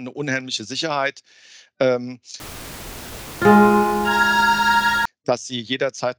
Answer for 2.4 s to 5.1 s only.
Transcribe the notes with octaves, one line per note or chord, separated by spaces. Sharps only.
G#3 F4
A#5 F6 G#6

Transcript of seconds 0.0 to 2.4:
eine unheimliche Sicherheit, ähm,